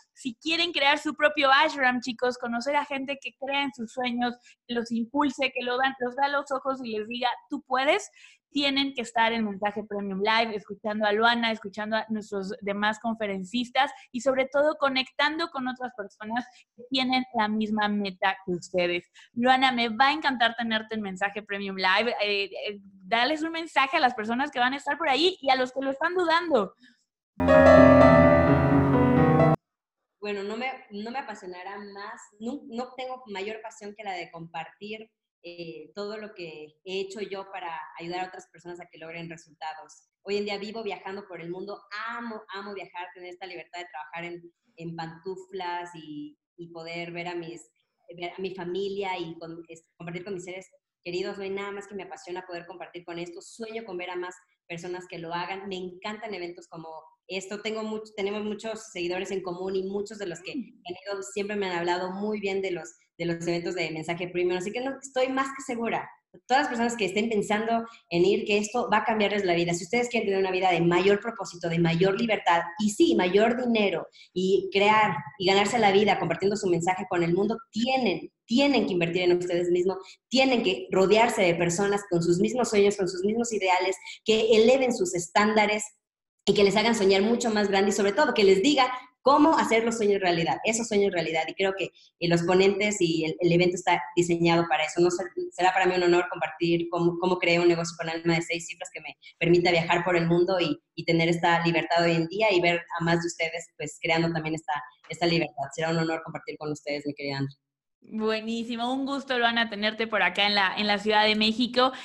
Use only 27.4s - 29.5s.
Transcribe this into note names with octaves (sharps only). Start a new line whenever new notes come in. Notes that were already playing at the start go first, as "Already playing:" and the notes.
Already playing: F2
C#5 D#5
F2
D5 E5
C3
E2 D5 E5
E2
C#3
F#2
B3
D#3
E5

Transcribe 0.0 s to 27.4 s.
Si quieren crear su propio ashram, chicos, conocer a gente que crea en sus sueños, los impulse, que los da los ojos y les diga, tú puedes, tienen que estar en Mensaje Premium Live, escuchando a Luana, escuchando a nuestros demás conferencistas y sobre todo conectando con otras personas que tienen la misma meta que ustedes. Luana, me va a encantar tenerte en Mensaje Premium Live. Eh, eh, dales un mensaje a las personas que van a estar por ahí y a los que lo están dudando.